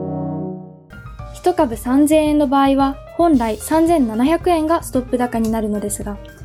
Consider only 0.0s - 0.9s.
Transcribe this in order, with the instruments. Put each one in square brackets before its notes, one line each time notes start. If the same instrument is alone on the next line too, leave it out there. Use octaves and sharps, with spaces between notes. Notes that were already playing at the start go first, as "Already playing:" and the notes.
Already playing: [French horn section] F#2 D#3 F#3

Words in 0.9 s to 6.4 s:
1株3000円の場合は、本来3700円がストップ高になるのですが、